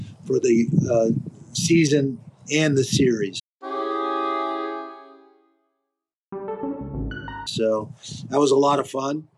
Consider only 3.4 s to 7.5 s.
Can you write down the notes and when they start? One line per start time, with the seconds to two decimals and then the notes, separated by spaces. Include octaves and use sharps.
3.64 C#4 E4 G4 G#4
6.32 G3
6.48 A4
6.63 C#4
6.80 C#2
6.93 G#1
7.11 F#6
7.28 A#5